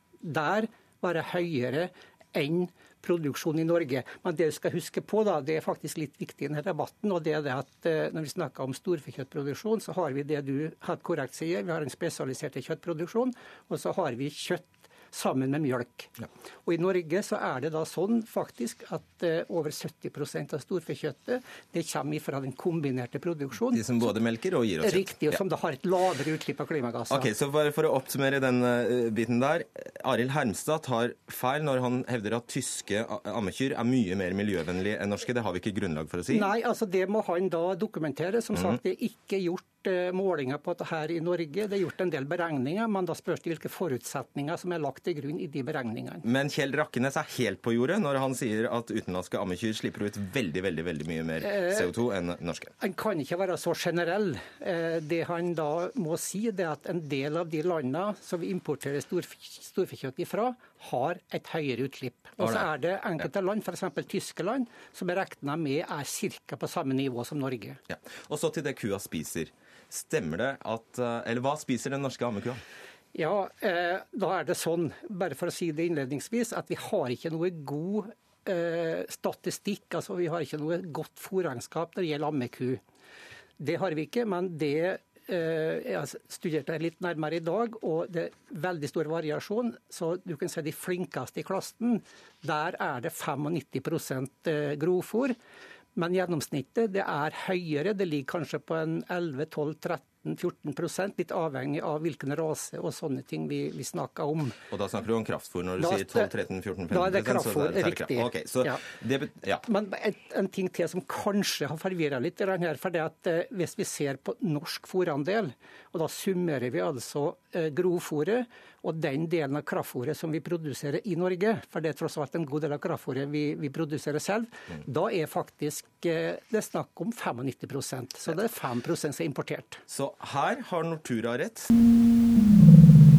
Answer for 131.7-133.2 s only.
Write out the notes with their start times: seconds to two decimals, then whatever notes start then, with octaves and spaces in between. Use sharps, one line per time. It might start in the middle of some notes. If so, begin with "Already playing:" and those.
Already playing: A#3
132.36 G#3
132.52 F3
132.60 D#3
132.66 F3
132.81 C#3
132.96 C#3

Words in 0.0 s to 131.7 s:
der være høyere enn produksjon i Norge. Men det vi skal huske på, da, det er faktisk litt viktig i denne debatten. og det er det at Når vi snakker om storfekjøttproduksjon, så har vi det du helt korrekt sier. Vi har en spesialisert kjøttproduksjon, og så har vi kjøtt sammen med mjølk. Ja. Og I Norge så er det da sånn faktisk at uh, over 70% av storfekjøttet det kommer fra den kombinerte produksjonen. De som både melker og gir oss kjøtt. Riktig, og som ja. da har et lavere utslipp av klimagasser. Ok, så bare For å oppsummere den uh, biten der. Arild Hermstad tar feil når han hevder at tyske ammekyr er mye mer miljøvennlige enn norske. Det har vi ikke grunnlag for å si. Nei, altså det må han da dokumentere. Som mm. sagt, det er ikke gjort Eh, målinger på dette her i Norge. Det er gjort en del beregninger, men da spørs det hvilke forutsetninger som er lagt til grunn i de beregningene. Men Kjell Rakkenes er helt på jordet når han sier at utenlandske ammekyr slipper ut veldig veldig, veldig mye mer eh, CO2 enn norske? Han kan ikke være så generell. Eh, det han da må si, det er at en del av de landene som vi importerer storfekjøtt ifra, har et høyere utslipp. Og så er det enkelte land, f.eks. Tyskland, som er regna med er ca. på samme nivå som Norge. Ja. Og så til det kua spiser. Stemmer det at eh, Eller hva spiser den norske ammekua? Ja, eh, da er det sånn, bare for å si det innledningsvis, at vi har ikke noe god eh, statistikk. altså Vi har ikke noe godt fòrregnskap når det gjelder ammeku. Det har vi ikke, men det jeg studerte litt nærmere i dag, og det er veldig stor variasjon. Så du kan se de flinkeste i klassen, der er det 95 eh, grovfòr. Men gjennomsnittet det er høyere. Det ligger kanskje på en 11-12-13 13-14 litt avhengig av hvilken rase og sånne ting vi, vi snakker om. Og da snakker du om kraftfôr når du da, sier 12-13-14-15 Da er det kraftfôr, riktig. Okay, så ja. det, ja. Men en, en, ting til som kanskje har forvirra litt her, for det at eh, hvis vi ser på norsk fôrandel, og da summerer vi altså eh, grovfôret og den delen av kraftfôret som vi produserer i Norge, for det er tross alt en god del av kraftfôret vi, vi produserer selv, mm. da er faktisk det det snakk om 95% Så det er 5% som er importert. Så her har Nortura rett.